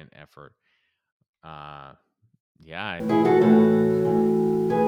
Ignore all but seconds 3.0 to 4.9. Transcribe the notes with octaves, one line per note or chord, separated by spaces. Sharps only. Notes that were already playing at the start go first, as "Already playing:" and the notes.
Already playing: A2 E3
E4 G#4
F#4 A4
A2 E3 F#4 A4
A2 E3
A2 E3 G#4 B4